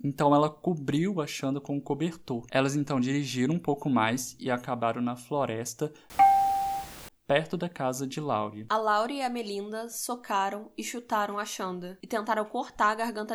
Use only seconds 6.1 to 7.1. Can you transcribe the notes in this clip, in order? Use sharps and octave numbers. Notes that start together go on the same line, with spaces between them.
G5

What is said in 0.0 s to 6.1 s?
Então ela cobriu a Shanda com um cobertor. Elas então dirigiram um pouco mais e acabaram na floresta